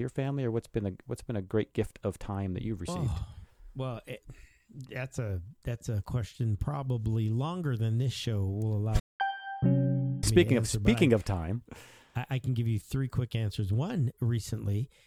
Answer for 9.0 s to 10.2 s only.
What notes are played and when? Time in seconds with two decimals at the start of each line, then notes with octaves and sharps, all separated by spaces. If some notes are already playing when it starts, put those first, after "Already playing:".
9.20 G5 G6
9.62 C3 F#3 C#4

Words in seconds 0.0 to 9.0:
your family, or what's been a what's been a great gift of time that you've received? Oh, well, it, that's a that's a question probably longer than this show will allow me.